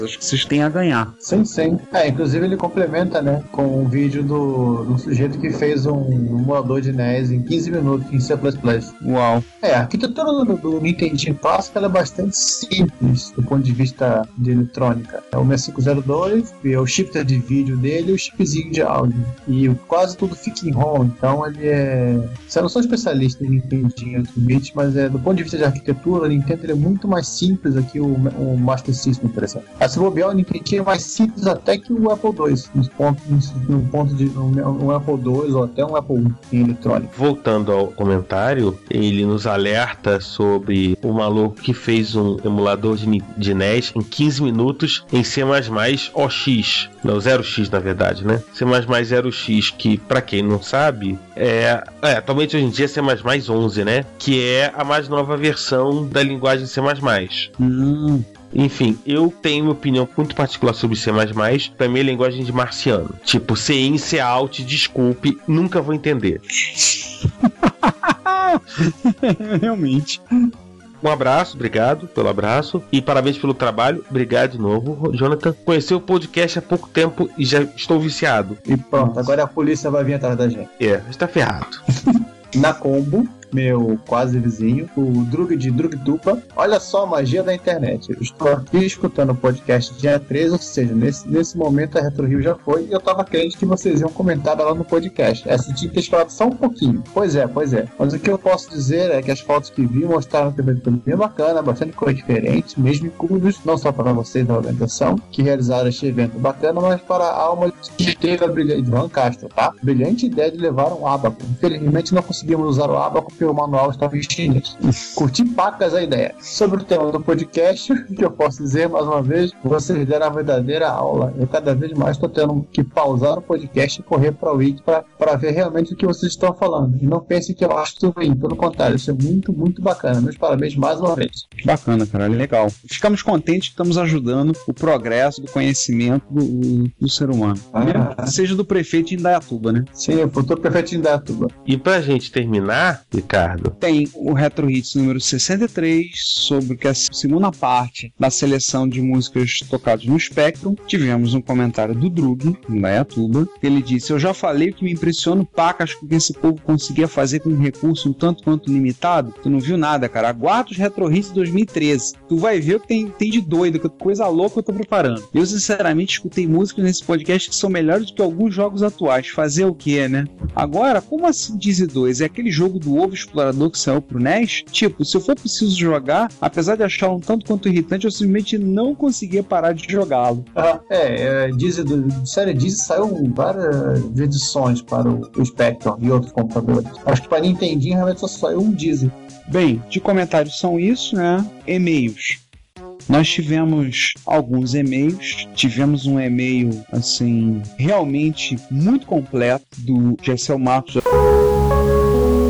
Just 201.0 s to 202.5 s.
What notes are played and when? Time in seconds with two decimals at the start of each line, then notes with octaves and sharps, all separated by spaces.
201.06 B4
201.12 C#2 G#4
201.27 C#2
201.42 C#2
201.56 C#2
201.71 C#2 C#5
201.85 C#2
202.00 C#2
202.14 B3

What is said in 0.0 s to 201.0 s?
Acho que vocês têm a ganhar. Sim, sim. É, inclusive ele complementa, né, com um vídeo do, do sujeito que fez um emulador de NES em 15 minutos em C++. Uau. É, a arquitetura do, do Nintendinho clássico é bastante simples do ponto de vista de eletrônica. É o 6502, é o shifter de vídeo dele e o chipzinho de áudio. E quase tudo fica em ROM, então ele é... Eu não sou especialista em Nintendinho 8 bits, mas é, do ponto de vista de arquitetura, o Nintendo é muito mais simples aqui o, o Master System, por exemplo. A se bobear, o Nintendinho é mais simples até que o Apple II, nos pontos, no ponto de um, um Apple II ou até um Apple I em eletrônica. Voltando ao comentário, ele nos alerta sobre o maluco que fez um emulador de, de NES em 15 minutos em C++ OX, não 0x na verdade, né? C++ 0x que para quem não sabe é, é atualmente hoje em dia é C++ 11, né? Que é a mais nova versão da linguagem C++. Hum, Enfim, eu tenho uma opinião muito particular sobre C++. Pra mim é linguagem de marciano. Tipo, C in, C out, desculpe, nunca vou entender. Realmente. Um abraço, obrigado pelo abraço e parabéns pelo trabalho. Obrigado de novo, Jonathan. Conheci o podcast há pouco tempo e já estou viciado. E pronto, agora a polícia vai vir atrás da gente. É, está ferrado. Na combo, meu quase vizinho, o Drug de Drugtupa. Olha só a magia da internet. Eu estou aqui escutando o podcast dia 13, ou seja, nesse, nesse momento a Retro Rio já foi e eu tava crente que vocês iam comentar lá no podcast. Essa tinha que ter esperado só um pouquinho. Pois é, pois é. Mas o que eu posso dizer é que as fotos que vi mostraram foi bem bacana, bastante coisa diferente, mesmo em cubos, não só para vocês da organização, que realizaram este evento bacana, mas para a alma que teve a brilhante Van Castro, tá? Brilhante ideia de levar um abaco. Infelizmente não conseguimos usar o abaco porque o manual estava em chinês. Curti pacas a ideia. Sobre o tema do podcast, o que eu posso dizer mais uma vez, vocês deram a verdadeira aula. Eu cada vez mais estou tendo que pausar o podcast e correr para o Wiki para ver realmente o que vocês estão falando. E não pense que eu acho tudo ruim, pelo contrário, isso é muito, muito bacana. Meus parabéns mais uma vez. Bacana, cara, legal. Ficamos contentes que estamos ajudando o progresso do conhecimento do, do ser humano. Ah. Seja do prefeito de Indaiatuba, né? Sim, o futuro prefeito de Indaiatuba. E pra gente terminar, Ricardo, Tem o Retro Hits número 63, sobre que é a segunda parte da seleção de músicas tocadas no Spectrum. Tivemos um comentário do Drug, em Indaiatuba. Ele disse: Eu já falei que me impressiona o pacas com que esse povo conseguia fazer com um recurso um tanto quanto limitado. Tu não viu nada, cara. Aguarda os Retro Hits 2013. Tu vai ver o que tem, tem de doido, que coisa louca eu tô preparando. Eu, sinceramente, escutei músicas nesse podcast que são melhores do que alguns jogos atuais. Fazer o que, né? Agora, como assim Dizzy 2? É aquele jogo do ovo explorador que saiu pro NES? Tipo, se eu for preciso jogar, apesar de achar um tanto quanto irritante, eu simplesmente não conseguia parar de jogá-lo. Ah, é, é Dizzy, do, série Dizzy saiu várias edições para o, o Spectrum e outros computadores. Acho que para Nintendinho realmente só saiu um Dizzy. Bem, de comentários são isso, né? E-mails. Nós tivemos alguns e-mails, tivemos um e-mail assim realmente muito completo do Gessel Marcos de